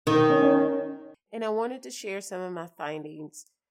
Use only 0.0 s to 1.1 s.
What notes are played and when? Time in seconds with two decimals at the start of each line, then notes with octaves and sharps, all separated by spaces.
0.07 D#3 D#4
0.29 C#4
0.42 C#4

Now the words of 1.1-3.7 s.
And I wanted to share some of my findings